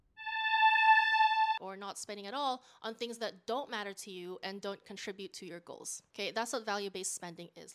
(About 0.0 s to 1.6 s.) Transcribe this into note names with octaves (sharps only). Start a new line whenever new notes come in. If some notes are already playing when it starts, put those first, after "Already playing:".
A5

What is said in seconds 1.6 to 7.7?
or not spending at all on things that don't matter to you and don't contribute to your goals. Okay, that's what value based spending is.